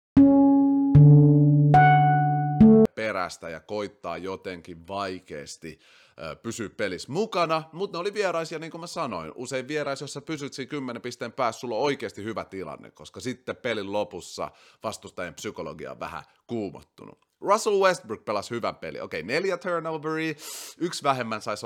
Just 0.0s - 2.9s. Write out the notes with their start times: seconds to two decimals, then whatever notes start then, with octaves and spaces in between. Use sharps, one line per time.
0.17 C#4
0.95 D3
1.74 F#5
2.61 A3